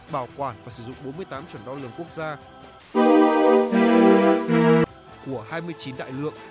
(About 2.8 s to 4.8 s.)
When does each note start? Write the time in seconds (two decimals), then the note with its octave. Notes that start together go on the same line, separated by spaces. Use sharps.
2.94 A#3 D#4 G4 B4
3.70 G3 A#3 E4 G4 B4
4.47 E3 A#3 E4 A#4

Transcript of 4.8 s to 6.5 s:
của 29 đại lượng